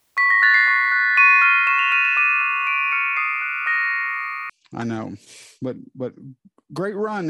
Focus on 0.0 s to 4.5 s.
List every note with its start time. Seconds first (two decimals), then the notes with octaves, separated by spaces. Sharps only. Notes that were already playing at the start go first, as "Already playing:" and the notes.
0.17 C#6 B6
0.30 A#6
0.42 F#6 A6
0.54 C7
0.68 C#6
0.92 F#6
1.17 C#6 D#7
1.42 F6 D#7
1.67 C#6 E7
1.79 F7
1.92 F6 D#7
2.05 E7
2.17 D6 D#7
2.41 F6
2.67 D6 D7
2.92 F6 C#7
3.17 D#6 C7
3.41 F#6
3.66 D#6 A#6